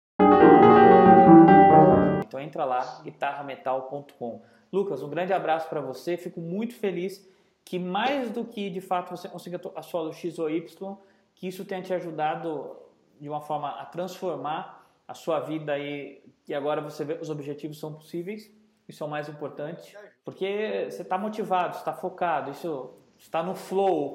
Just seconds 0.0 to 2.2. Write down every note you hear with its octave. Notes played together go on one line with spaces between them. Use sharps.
G2 G#4
F#4
D3 F3 A#3 G4
A#2 G#4
F#4
G4
F#3 A#3
F#4
A2 G4
E3 G3
G2 G4
D#3 F#3
D2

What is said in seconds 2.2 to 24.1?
Então entra lá, guitarrametal.com. Lucas, um grande abraço para você. Fico muito feliz que mais do que de fato você consiga a solo X ou Y, que isso tenha te ajudado de uma forma a transformar a sua vida aí, e agora você vê os objetivos são possíveis, isso é o mais importante, porque você está motivado, está focado, isso está no flow,